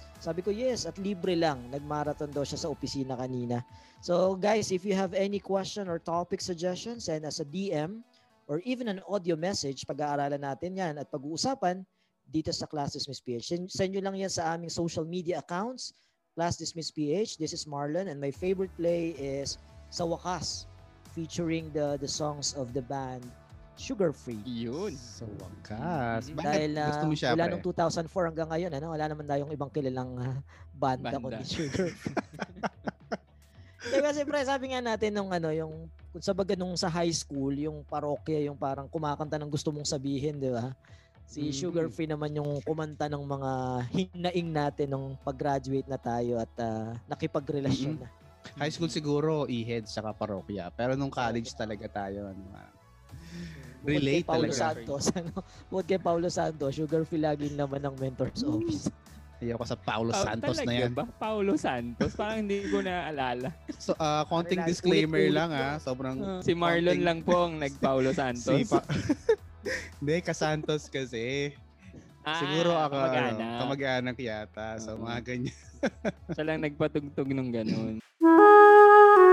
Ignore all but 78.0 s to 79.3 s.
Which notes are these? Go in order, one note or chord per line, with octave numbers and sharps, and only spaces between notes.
E4
G#4
F#4